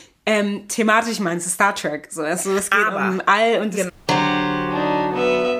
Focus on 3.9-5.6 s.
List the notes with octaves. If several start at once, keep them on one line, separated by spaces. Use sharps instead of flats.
D3 F#3 G4 C5
D4 D#4
B3 E5